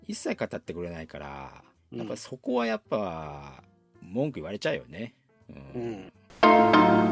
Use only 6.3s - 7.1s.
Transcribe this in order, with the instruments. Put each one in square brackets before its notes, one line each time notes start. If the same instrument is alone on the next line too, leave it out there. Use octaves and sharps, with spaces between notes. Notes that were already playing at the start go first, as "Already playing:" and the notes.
[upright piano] A3 [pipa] D#4 F4
[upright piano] A2
[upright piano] F#3 [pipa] D#4 F4
[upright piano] A2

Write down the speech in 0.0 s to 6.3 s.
一切語ってくれないから、うんやっぱそこはやっぱ、文句言われちゃうよね。ううん。